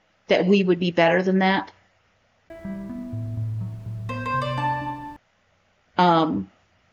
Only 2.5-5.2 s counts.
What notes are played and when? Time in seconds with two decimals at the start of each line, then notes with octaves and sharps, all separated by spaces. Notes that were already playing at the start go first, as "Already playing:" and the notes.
Already playing: E4
2.65 G3
2.89 B3
3.13 A2
3.37 A2
3.61 F#3
3.86 A2
4.09 B3 C5
4.26 C5
4.34 C3
4.42 D5
4.58 D4 A5
4.82 D4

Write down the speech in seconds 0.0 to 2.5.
that we would be better than that.